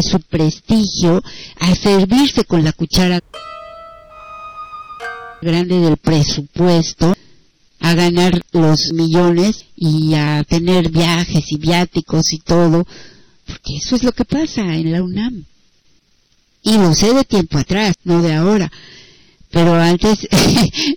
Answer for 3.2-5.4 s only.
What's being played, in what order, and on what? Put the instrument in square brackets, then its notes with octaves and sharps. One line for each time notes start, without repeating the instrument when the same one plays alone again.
[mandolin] D#5 E5
[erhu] D#6
[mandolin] A#3 F#5 G6